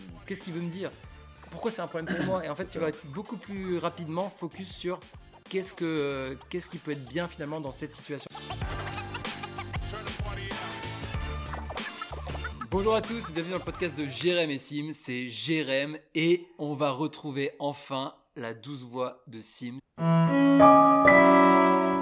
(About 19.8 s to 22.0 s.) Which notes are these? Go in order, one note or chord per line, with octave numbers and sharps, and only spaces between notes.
E3
C#4
D#5 G#5 D6
F#3 C#4 E4 D5 B6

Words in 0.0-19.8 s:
Qu'est-ce qu'il veut me dire? Pourquoi c'est un problème pour moi? Et en fait tu vas être beaucoup plus rapidement focus sur qu'est-ce que qu'est-ce qui peut être bien finalement dans cette situation. Bonjour à tous, bienvenue dans le podcast de Jérém et Sim, c'est Jérém et on va retrouver enfin la douce voix de Sim.